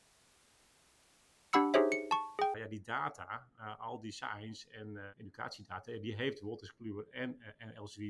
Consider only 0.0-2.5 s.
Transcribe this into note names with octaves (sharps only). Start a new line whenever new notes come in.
D4 G4 F#5 B5 E6 C#7
D#4 G4 G#4 C5 C#5 E5
C#7
A5 C#6
G#4 G5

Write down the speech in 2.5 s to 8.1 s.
Ja, die data, al die science en educatiedata, die heeft Wolters Kluwer en, en Elsevier